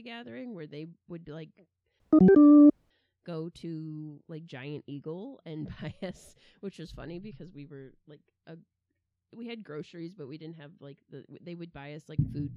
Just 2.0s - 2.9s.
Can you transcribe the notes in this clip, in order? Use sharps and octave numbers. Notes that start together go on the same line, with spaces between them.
D#4
F#3
G4
D4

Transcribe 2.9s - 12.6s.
go to like giant eagle and buy us which was funny because we were like a we had groceries but we didn't have like the they would buy us like food